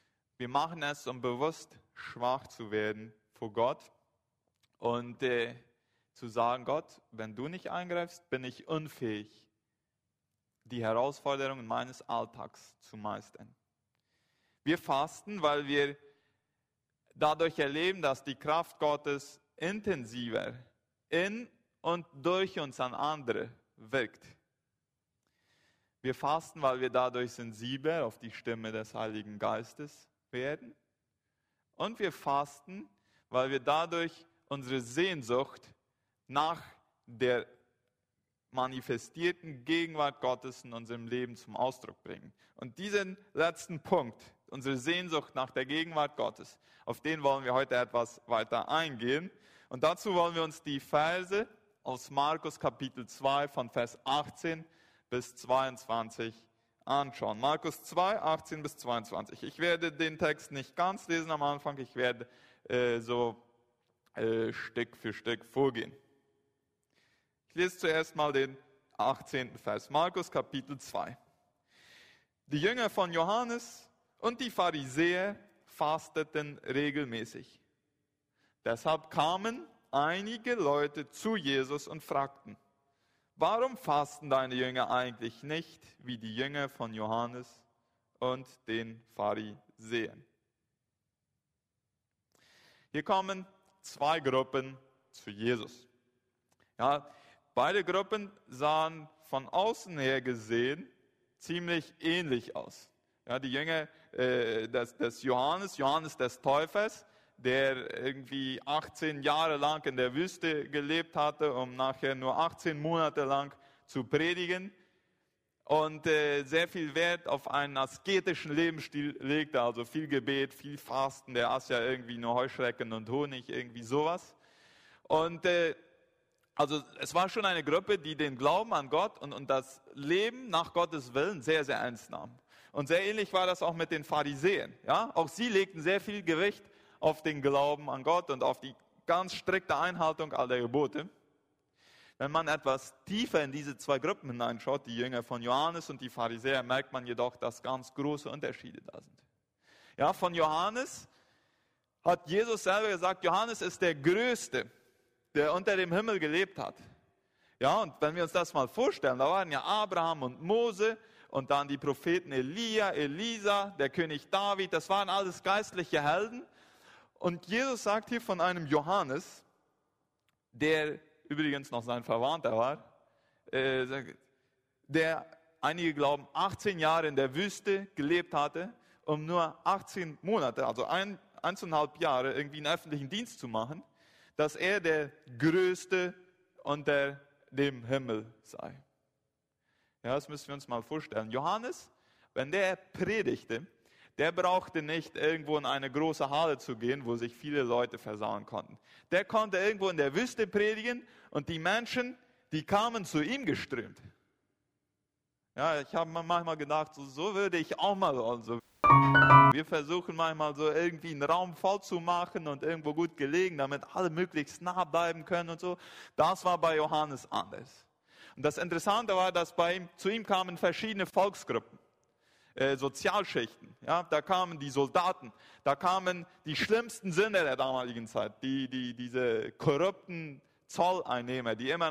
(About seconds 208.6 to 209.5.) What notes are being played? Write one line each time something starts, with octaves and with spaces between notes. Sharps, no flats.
D6
C#3 A#5 C#6
F#6
E6
C#3 B5 D6